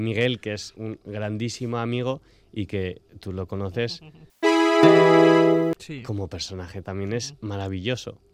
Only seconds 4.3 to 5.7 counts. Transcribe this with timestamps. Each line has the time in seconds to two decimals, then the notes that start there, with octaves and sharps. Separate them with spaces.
4.42 E4 G#4 B5
4.83 E3 G4 D#5